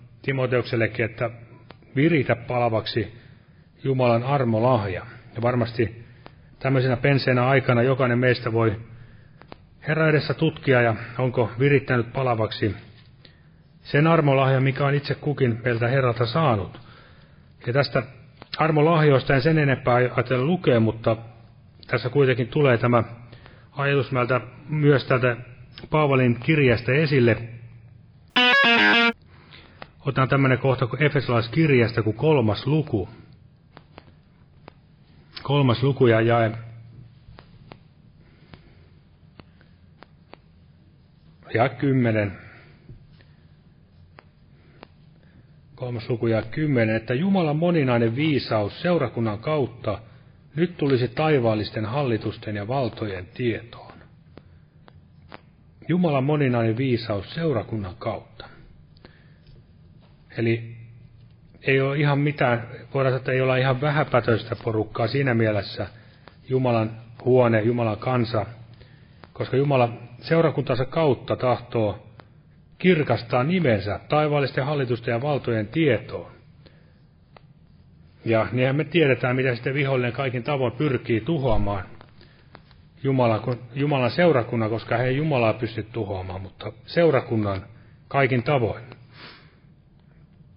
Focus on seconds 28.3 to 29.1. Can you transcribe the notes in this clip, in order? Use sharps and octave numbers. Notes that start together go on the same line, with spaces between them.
B3
C#5
A#3
G#2
A#3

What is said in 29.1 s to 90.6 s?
Otan tämmöinen kohta kuin Efesolaiskirjasta kuin kolmas luku. Kolmas luku ja jae ja kymmenen, kolmas luku ja kymmenen, että Jumalan moninainen viisaus seurakunnan kautta nyt tulisi taivaallisten hallitusten ja valtojen tietoon. Jumalan moninainen viisaus seurakunnan kautta. Eli ei ole ihan mitään, voidaan sanoa, että ei olla ihan vähäpätöistä porukkaa siinä mielessä Jumalan huone, Jumalan kansa, koska Jumala seurakuntansa kautta tahtoo kirkastaa nimensä taivaallisten hallitusten ja valtojen tietoon. Ja niinhän me tiedetään, mitä sitten vihollinen kaikin tavoin pyrkii tuhoamaan Jumala, Jumalan seurakunnan, koska he ei Jumalaa pysty tuhoamaan, mutta seurakunnan kaikin tavoin.